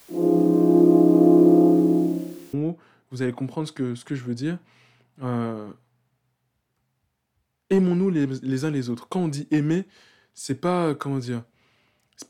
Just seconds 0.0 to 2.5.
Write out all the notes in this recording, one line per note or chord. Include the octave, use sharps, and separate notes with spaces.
E3 F3 G#3 C#4 D#4 F4